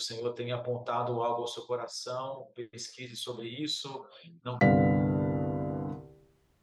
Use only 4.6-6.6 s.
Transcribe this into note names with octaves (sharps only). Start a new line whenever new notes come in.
C2 G2 D3 B3 F5 B6